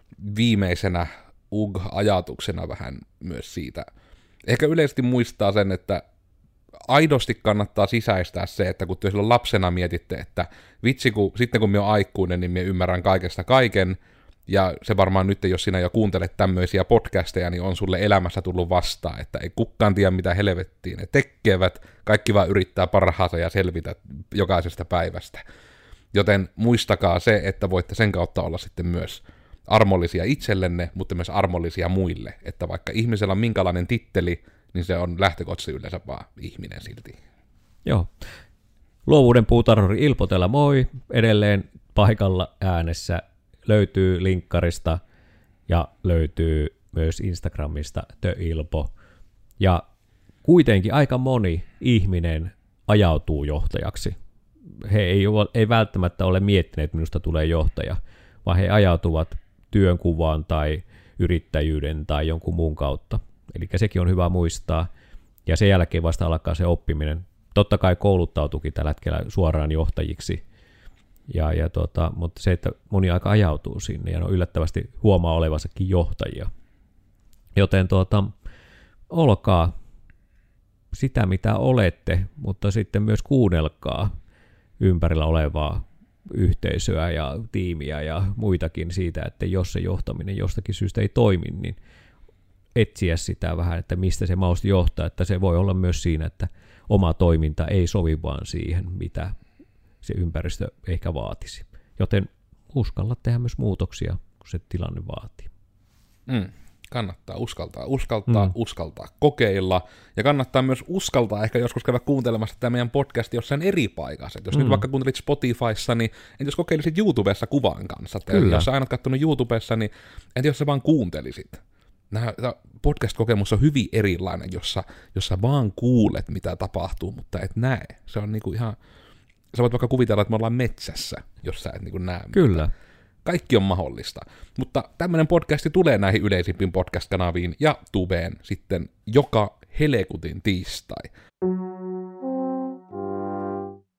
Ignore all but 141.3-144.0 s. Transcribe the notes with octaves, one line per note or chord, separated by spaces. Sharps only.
F#3
C4
G2 F4 G4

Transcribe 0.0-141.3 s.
viimeisenä UG-ajatuksena vähän myös siitä. Ehkä yleisesti muistaa sen, että aidosti kannattaa sisäistää se, että kun te silloin lapsena mietitte, että vitsi, kun, sitten kun minä olen aikuinen, niin minä ymmärrän kaikesta kaiken, ja se varmaan nyt, jos sinä jo kuuntelet tämmöisiä podcasteja, niin on sulle elämässä tullut vastaan, että ei kukaan tiedä, mitä helvettiin ne tekevät, kaikki vaan yrittää parhaansa ja selvitä jokaisesta päivästä. Joten muistakaa se, että voitte sen kautta olla sitten myös armollisia itsellenne, mutta myös armollisia muille. Että vaikka ihmisellä on minkälainen titteli, niin se on lähtökohtaisesti yleensä vaan ihminen silti. Joo. Luovuuden puutarhuri Ilpotella moi. Edelleen paikalla äänessä löytyy linkkarista ja löytyy myös Instagramista The Ilpo. Ja kuitenkin aika moni ihminen ajautuu johtajaksi. He ei, ole, ei välttämättä ole miettineet, että minusta tulee johtaja, vaan he ajautuvat työnkuvaan tai yrittäjyyden tai jonkun muun kautta. Eli sekin on hyvä muistaa. Ja sen jälkeen vasta alkaa se oppiminen. Totta kai kouluttautukin tällä hetkellä suoraan johtajiksi. Ja, ja tota, mutta se, että moni aika ajautuu sinne ja on yllättävästi huomaa olevansakin johtajia. Joten tuota, olkaa sitä, mitä olette, mutta sitten myös kuunnelkaa ympärillä olevaa yhteisöä ja tiimiä ja muitakin siitä, että jos se johtaminen jostakin syystä ei toimi, niin etsiä sitä vähän, että mistä se mausti johtaa, että se voi olla myös siinä, että oma toiminta ei sovi vaan siihen, mitä se ympäristö ehkä vaatisi. Joten uskalla tehdä myös muutoksia, kun se tilanne vaatii. Mm kannattaa uskaltaa, uskaltaa, mm. uskaltaa kokeilla, ja kannattaa myös uskaltaa ehkä joskus käydä kuuntelemassa tämä meidän podcast jossain eri paikassa. Et jos mm. nyt vaikka kuuntelit Spotifyssa, niin entä jos kokeilisit YouTubessa kuvan kanssa? Kyllä. Jos sä aina katsonut YouTubessa, niin entä jos sä vaan kuuntelisit? Nämä, podcast-kokemus on hyvin erilainen, jossa, jossa vaan kuulet, mitä tapahtuu, mutta et näe. Se on niinku ihan... Sä voit vaikka kuvitella, että me ollaan metsässä, jos sä et niinku näe. Kyllä. Mitä. Kaikki on mahdollista. Mutta tämmöinen podcasti tulee näihin yleisimpiin podcast-kanaviin ja tubeen sitten joka helekutin tiistai.